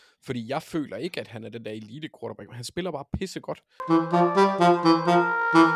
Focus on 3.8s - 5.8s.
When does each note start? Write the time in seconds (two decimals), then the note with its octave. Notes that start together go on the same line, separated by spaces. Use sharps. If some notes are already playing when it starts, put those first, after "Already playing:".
Already playing: C5
3.89 E3
4.12 F3 D5
4.36 G3
4.60 F3 C5
4.84 E3
5.07 F3 A#4
5.54 E3